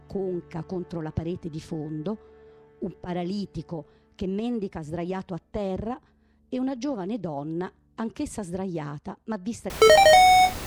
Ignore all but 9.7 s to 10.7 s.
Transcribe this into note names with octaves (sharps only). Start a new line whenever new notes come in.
A4
D#5
G5
D#5
F#5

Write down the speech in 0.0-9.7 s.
conca contro la parete di fondo, un paralitico che mendica sdraiato a terra e una giovane donna, anch'essa sdraiata ma vista